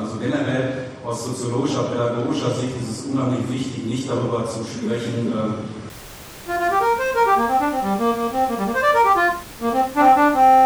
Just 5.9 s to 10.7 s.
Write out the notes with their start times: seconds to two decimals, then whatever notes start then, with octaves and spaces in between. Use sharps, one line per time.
6.48 F4
6.60 F4
6.71 G4
6.81 A#4
6.99 C5
7.15 A#4
7.27 G4
7.37 A#3
7.49 C4
7.61 D4
7.72 C4
7.82 G3
7.99 A#3
8.15 A#3
8.33 C4
8.49 A#3
8.58 G3
8.66 A#3
8.75 C5
8.83 D5
8.94 A#4
9.05 G4
9.16 F4
9.61 A#3
9.73 C4
9.96 D4
10.00 C4
10.16 D4
10.34 C4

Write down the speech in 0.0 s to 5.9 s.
Also generell aus soziologischer, pädagogischer Sicht ist es unheimlich wichtig, nicht darüber zu sprechen, äh,